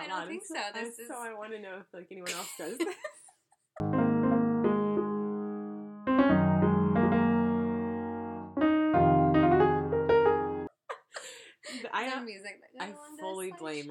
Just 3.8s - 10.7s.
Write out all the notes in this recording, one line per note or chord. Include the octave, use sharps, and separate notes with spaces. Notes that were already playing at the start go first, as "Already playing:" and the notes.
Already playing: G#2 D#3
C4
A#3
C4
A#3
G#3
G#3
C4
C#4
F#2 D#3 D#4
G#3
A#3
G#3
A#3
C#4
D#4
F2 C3 D#3 F4
D#4
F4
F#4
G#4
A#4
A#4
G#4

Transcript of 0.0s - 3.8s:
I don't loud. think so. I- This is- So I want to know if like anyone else does.